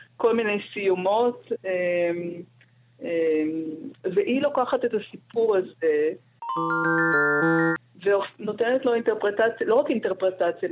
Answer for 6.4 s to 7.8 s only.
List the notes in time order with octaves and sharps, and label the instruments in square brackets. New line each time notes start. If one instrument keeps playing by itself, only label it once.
[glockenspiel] A#5
C6
[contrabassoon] E3 [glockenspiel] D6
[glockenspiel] F6
[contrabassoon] E3 [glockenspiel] G6
[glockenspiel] F6 A6
[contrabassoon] D3 [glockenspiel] F6 A6
[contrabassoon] E3
[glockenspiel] A#6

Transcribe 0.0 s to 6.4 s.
כל מיני סיומות. אה, והיא לוקחת את הסיפור הזה,